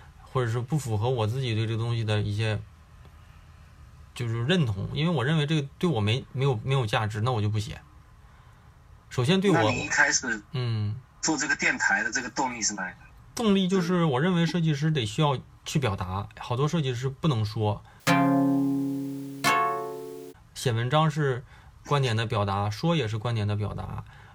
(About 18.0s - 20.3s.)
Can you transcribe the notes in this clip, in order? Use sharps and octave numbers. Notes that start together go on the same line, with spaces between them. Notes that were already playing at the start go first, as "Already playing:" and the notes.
C#3 F3 F4 G5
F4 F#4 A4 C#5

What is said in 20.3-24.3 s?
写文章是观点的表达，说也是观点的表达。